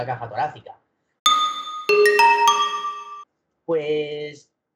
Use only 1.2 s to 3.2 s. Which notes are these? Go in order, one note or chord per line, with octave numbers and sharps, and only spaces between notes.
D#6
G#4
A#6
A#5
D6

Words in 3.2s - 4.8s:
Pues,